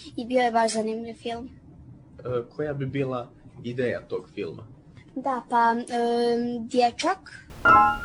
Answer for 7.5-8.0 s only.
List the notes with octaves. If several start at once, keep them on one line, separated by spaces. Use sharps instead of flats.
G#5 C6 E6 F6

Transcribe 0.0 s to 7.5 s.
i bio je baš zanimljiv film. E, koja bi bila ideja tog filma? Da, pa e, dječak